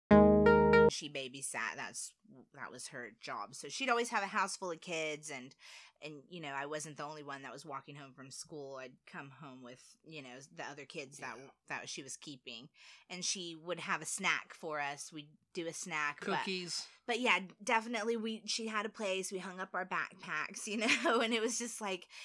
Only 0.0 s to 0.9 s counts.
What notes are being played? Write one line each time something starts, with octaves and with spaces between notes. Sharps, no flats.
D#2 D#3 G#3
A#4
A#4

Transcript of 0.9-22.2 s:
She babysat. That's that was her job. So she'd always have a house full of kids and and you know i wasn't the only one that was walking home from school. I'd come home with you know the other kids that Yeah. that she was keeping. And she would have a snack for us. We'd do a snack but, Cookies. but yeah definitely we she had a place. We hung up our backpacks you know and it was just like